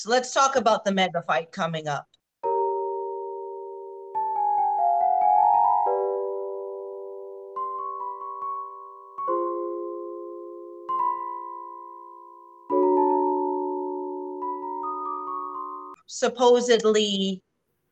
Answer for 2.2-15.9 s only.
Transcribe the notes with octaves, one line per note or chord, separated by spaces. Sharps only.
G4 A#4 C#5 A#5
A5
G#5
G5
F5
F#5
G#5
A5
A#5
A#5
B5
G4 B4 D5
C6
C#6
B5
C#6
C#6
C#6
F4 G#4 C5 C6
C6
B5
D4 F#4 A4 C#5 B5
A#5
A5
A#5
B5
A#5
D#6
D6
C#6
C6